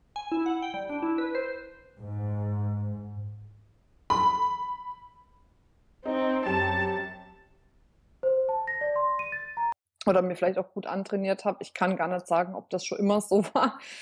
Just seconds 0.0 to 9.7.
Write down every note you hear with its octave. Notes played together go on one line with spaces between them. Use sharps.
G#5
E4
F#5
G5
G3
D4
E4
B4
C5
G#2
B5
C4 D#4
F#2 G4 A5 E7
C5
A5
A#6
D5
C6
D#7
A6
A#5